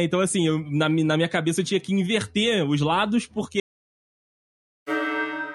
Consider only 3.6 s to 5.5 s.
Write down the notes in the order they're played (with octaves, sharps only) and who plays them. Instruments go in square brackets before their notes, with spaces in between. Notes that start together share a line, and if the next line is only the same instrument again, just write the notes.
[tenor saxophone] D3 [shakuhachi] D#4